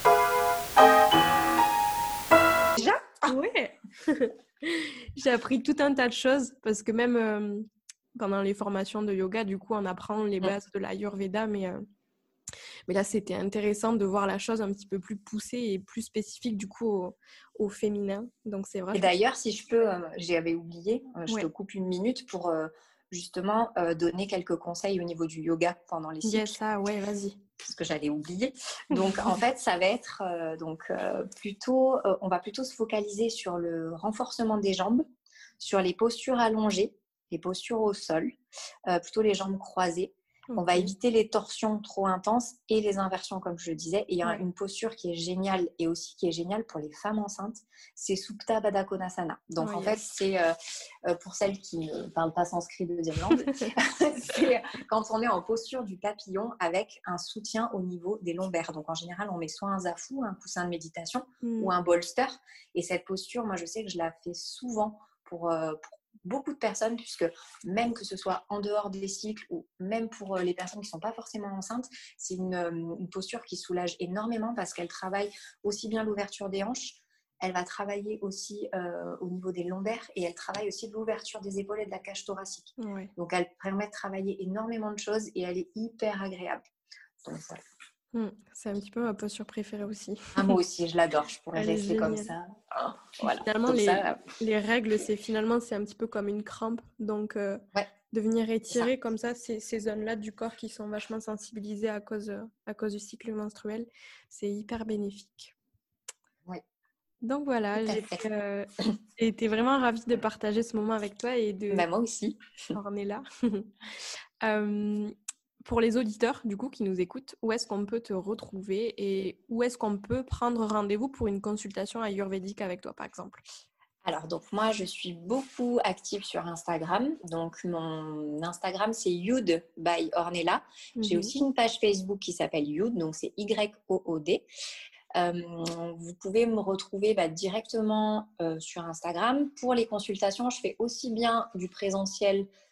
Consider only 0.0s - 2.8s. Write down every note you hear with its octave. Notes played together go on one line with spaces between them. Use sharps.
G#4 B4 F5 D6
A3 C4 D#5 G5 G#5
G1 E2 E3 G#5 F#7
G#5 A#5
F#1 E4 E5 B5 F6